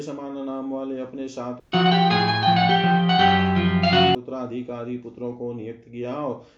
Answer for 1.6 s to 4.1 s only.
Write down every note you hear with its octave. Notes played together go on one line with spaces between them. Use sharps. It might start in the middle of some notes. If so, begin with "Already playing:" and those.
F3 F#4 F#5
F#5
G4 G5
A2 G#4 G#5
G#5
F3 G5
F#5
G4 G5
F3
F#5
F#2 G4 G5
F3
F5
C#3 F#4 F#5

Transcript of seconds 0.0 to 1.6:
समान नाम वाले अपने सात